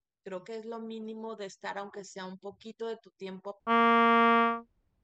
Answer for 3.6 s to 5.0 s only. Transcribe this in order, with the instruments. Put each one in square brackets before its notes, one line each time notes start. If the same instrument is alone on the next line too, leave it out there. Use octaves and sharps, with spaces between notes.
[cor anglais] A#3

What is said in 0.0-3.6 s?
creo que es lo mínimo de estar, aunque sea un poquito de tu tiempo, a